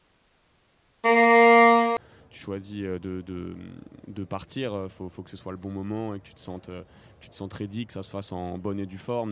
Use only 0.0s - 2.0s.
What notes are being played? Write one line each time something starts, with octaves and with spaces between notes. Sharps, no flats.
A#3